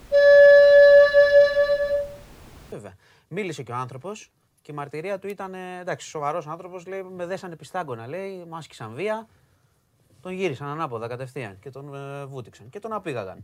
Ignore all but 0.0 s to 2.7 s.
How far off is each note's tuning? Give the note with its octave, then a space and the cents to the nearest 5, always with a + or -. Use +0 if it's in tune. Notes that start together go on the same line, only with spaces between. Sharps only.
D5 -45